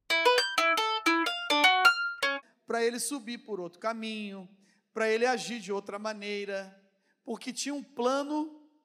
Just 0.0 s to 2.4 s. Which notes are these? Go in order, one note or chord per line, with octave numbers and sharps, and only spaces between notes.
E4
B4
G6
E4
A4
E4
F5
D4
F#4
F6
C#4